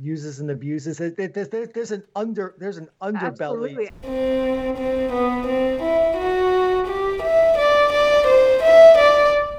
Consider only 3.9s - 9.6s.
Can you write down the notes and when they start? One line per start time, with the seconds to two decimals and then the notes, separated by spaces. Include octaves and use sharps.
4.07 C4
4.78 C4
5.13 B3
5.47 C4
5.83 E4
6.17 F#4
6.87 G4
7.23 E5
7.58 D5
7.93 D5
8.27 C5
8.63 E5
8.98 D5